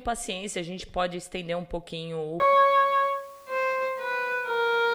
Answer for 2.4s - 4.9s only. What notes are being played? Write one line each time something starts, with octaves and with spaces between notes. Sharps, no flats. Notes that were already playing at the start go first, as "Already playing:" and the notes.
Already playing: C#5
C5
B4
A#4